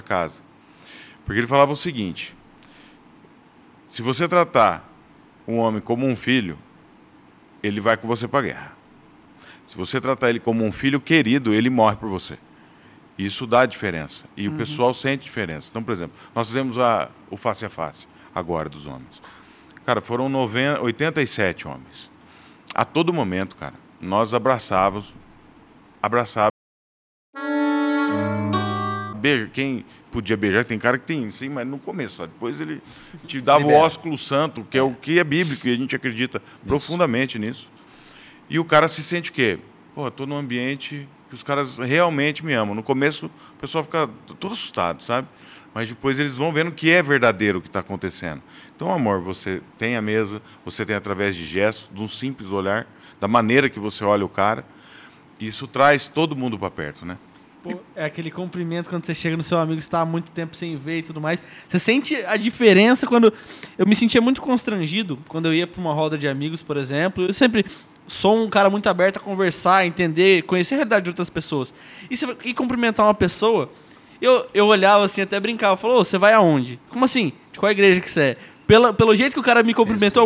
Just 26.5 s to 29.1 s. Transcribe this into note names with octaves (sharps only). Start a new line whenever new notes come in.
C#4 D4 A4
G#2
F#4 G4